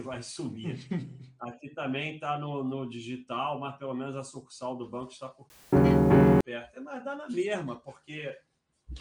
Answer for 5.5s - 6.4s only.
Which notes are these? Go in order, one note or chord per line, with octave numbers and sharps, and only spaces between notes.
D#2 C#3 F#3
D#2 C#3 F#3